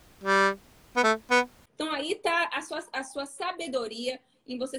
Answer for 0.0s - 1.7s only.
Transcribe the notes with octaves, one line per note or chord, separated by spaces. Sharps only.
G3
B3
A3
B3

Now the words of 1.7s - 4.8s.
Então aí está a sua, a sua sabedoria em você